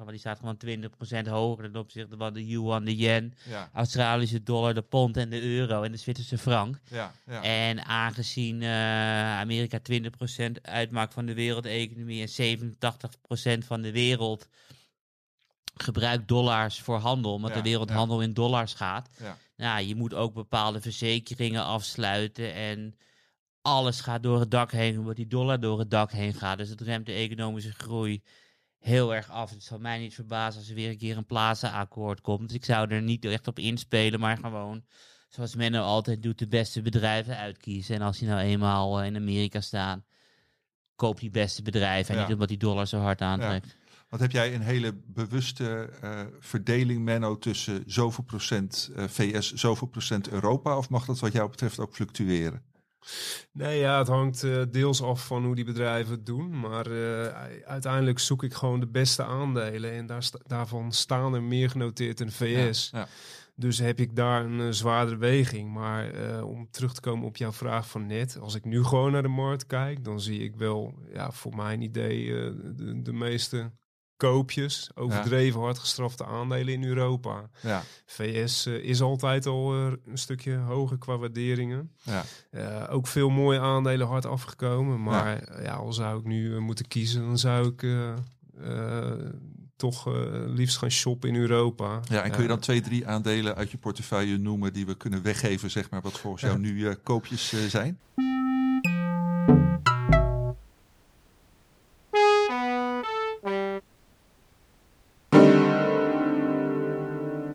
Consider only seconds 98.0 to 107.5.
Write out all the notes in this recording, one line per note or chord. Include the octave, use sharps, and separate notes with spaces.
C4
F3 D#7
E2 D3
B2 B5 E6 F6
G#1 E5
G#4
B3
A4
G3
D3 D#3 G3 A3 C4 D#4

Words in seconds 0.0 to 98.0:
Want die staat gewoon 20% hoger ten opzichte van de yuan, de yen, ja, Australische dollar, de pond en de euro en de Zwitserse frank. ja, ja. En aangezien eh, Amerika 20% uitmaakt van de wereldeconomie en 87% van de wereld gebruikt dollars voor handel, omdat de wereldhandel in dollars gaat. Ja. Nou, je moet ook bepaalde verzekeringen afsluiten en alles gaat door het dak heen, omdat die dollar door het dak heen gaat. Dus het remt de economische groei heel erg af. Het zal mij niet verbazen als er weer een keer een Plaza-akkoord komt. Dus ik zou er niet echt op inspelen, maar gewoon, zoals Menno altijd doet, de beste bedrijven uitkiezen. En als die nou eenmaal eh, in Amerika staan, koop die beste bedrijven. En Ja. niet omdat die dollar zo hard aantrekt. Want heb jij een hele bewuste eh, verdeling, Menno, tussen zoveel procent eh, VS, zoveel procent Europa? Of mag dat wat jou betreft ook fluctueren? Nee, ja, het hangt eh, deels af van hoe die bedrijven het doen. Maar eh, uiteindelijk zoek ik gewoon de beste aandelen. En daar sta- daarvan staan er meer genoteerd in de VS. Ja, Dus heb ik daar een eh, zwaardere weging. Maar om terug te komen op jouw vraag van net. Als ik nu gewoon naar de markt kijk, dan zie ik wel, ja, voor mijn idee, de, de meeste koopjes. Overdreven hard gestrafte aandelen in Europa. ja, VS eh, is altijd al eh, een stukje hoger qua waarderingen. ja, Eh, ook veel mooie aandelen hard afgekomen. Maar ja, al zou ik nu moeten kiezen, dan zou ik toch eh, liefst gaan shoppen in Europa. ja. En kun je dan twee, drie aandelen uit je portefeuille noemen die we kunnen weggeven, zeg maar, wat volgens jou nu eh, koopjes eh, zijn?